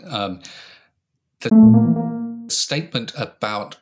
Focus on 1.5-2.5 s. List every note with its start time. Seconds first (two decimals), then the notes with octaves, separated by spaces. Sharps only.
1.51 A3
1.62 A#2
1.74 A#3
1.85 E3
1.96 A#3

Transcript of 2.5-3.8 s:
statement about